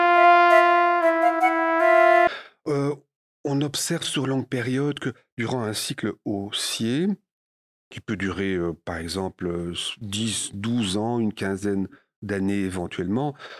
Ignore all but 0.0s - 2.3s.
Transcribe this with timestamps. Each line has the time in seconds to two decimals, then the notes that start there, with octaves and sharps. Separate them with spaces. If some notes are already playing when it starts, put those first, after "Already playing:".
Already playing: F4
0.16 E5
0.24 F5
0.50 E5
1.01 E4 E5
1.22 F5
1.41 E4 F#5
1.80 F4 E5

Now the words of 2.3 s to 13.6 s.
Euh, on observe sur longue période que durant un cycle haussier, qui peut durer euh, par exemple 10, 12 ans, une quinzaine d'années éventuellement,